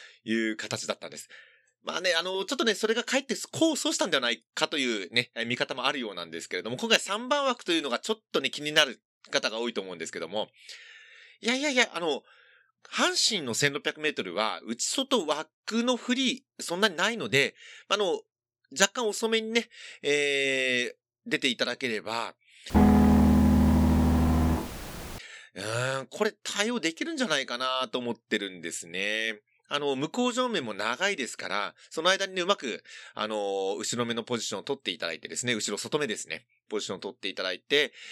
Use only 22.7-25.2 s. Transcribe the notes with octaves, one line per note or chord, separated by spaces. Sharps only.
D#2 G#3 B3